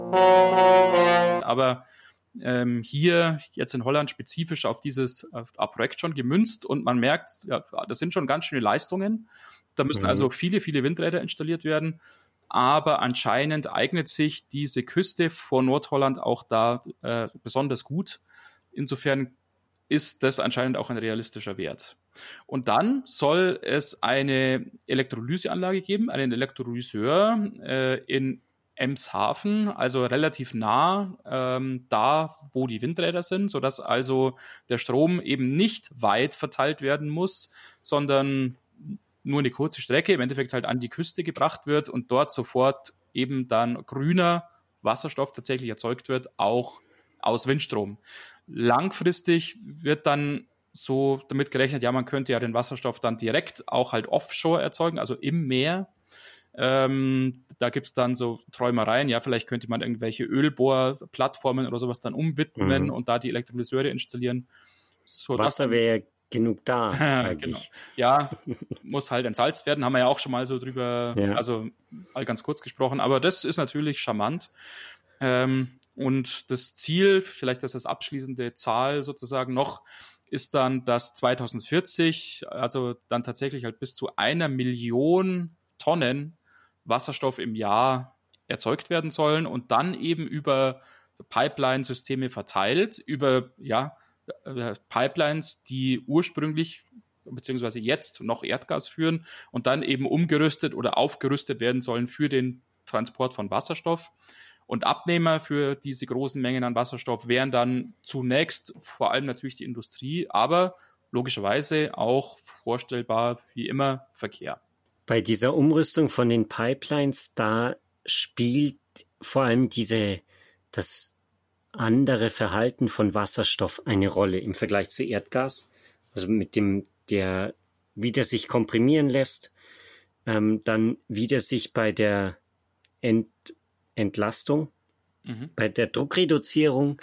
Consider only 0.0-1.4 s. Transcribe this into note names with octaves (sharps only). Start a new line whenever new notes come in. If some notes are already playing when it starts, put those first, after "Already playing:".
Already playing: A#2 F3
F#3
F#3
F3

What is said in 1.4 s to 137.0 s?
aber ähm, hier jetzt in Holland spezifisch auf dieses auf Projekt schon gemünzt und man merkt, ja, das sind schon ganz schöne Leistungen. Da müssen mhm. also viele, viele Windräder installiert werden. Aber anscheinend eignet sich diese Küste vor Nordholland auch da äh, besonders gut. Insofern ist das anscheinend auch ein realistischer Wert. Und dann soll es eine Elektrolyseanlage geben, einen Elektrolyseur äh, in Emshaven, also relativ nah ähm, da, wo die Windräder sind, so dass also der Strom eben nicht weit verteilt werden muss, sondern nur eine kurze Strecke im Endeffekt halt an die Küste gebracht wird und dort sofort eben dann grüner Wasserstoff tatsächlich erzeugt wird, auch aus Windstrom. Langfristig wird dann so damit gerechnet, ja, man könnte ja den Wasserstoff dann direkt auch halt offshore erzeugen, also im Meer. Ähm, da gibt's dann so Träumereien, ja, vielleicht könnte man irgendwelche Ölbohrplattformen oder sowas dann umwidmen mhm. und da die Elektrolyseure installieren. So Wasser wäre genug da eigentlich. genau. Ja, muss halt entsalzt werden, haben wir ja auch schon mal so drüber, ja. also mal ganz kurz gesprochen, aber das ist natürlich charmant. Ähm, und das Ziel, vielleicht das abschließende Zahl sozusagen noch, ist dann, dass 2040, also dann tatsächlich halt bis zu einer Million Tonnen Wasserstoff im Jahr erzeugt werden sollen und dann eben über Pipeline-Systeme verteilt, über ja, äh, Pipelines, die ursprünglich beziehungsweise jetzt noch Erdgas führen und dann eben umgerüstet oder aufgerüstet werden sollen für den Transport von Wasserstoff. Und Abnehmer für diese großen Mengen an Wasserstoff wären dann zunächst vor allem natürlich die Industrie, aber logischerweise auch vorstellbar wie immer Verkehr. Bei dieser Umrüstung von den Pipelines, da spielt vor allem diese, das andere Verhalten von Wasserstoff eine Rolle im Vergleich zu Erdgas. Also mit dem, der wieder sich komprimieren lässt, ähm, dann wieder sich bei der Ent Entlastung, mhm. bei der Druckreduzierung,